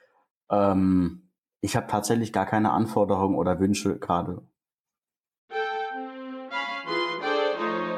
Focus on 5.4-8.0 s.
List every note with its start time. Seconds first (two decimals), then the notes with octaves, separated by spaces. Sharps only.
5.51 A4 G5
5.93 C4
6.51 C#4 F5 B5
6.85 E3 F4 G#4 B4 C6
7.21 D4 G#4 A4 C5 D5 G5
7.56 F3 A3 D#4 F4 C5 C#5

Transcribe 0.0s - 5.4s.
Ähm, ich habe tatsächlich gar keine Anforderungen oder Wünsche gerade.